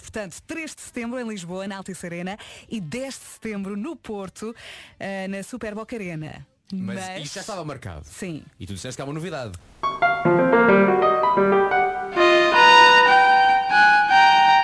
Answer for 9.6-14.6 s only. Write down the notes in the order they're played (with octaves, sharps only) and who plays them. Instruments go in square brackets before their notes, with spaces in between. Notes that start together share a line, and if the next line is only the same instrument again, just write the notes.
[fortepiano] C#6
F5
F3
C4
A#3
G3
F#4
D#5
B5
G3
G4
F#5
[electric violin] F4 D#5
B4 A#5
G5
G#5 F#6
G5 A#5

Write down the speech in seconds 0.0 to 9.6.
Portanto, 3 de setembro em Lisboa, na Altice Arena, e 10 de setembro no Porto, eh, na Super Boca Arena. Mas, isto já estava marcado. Sim. E tu disseste que há uma novidade.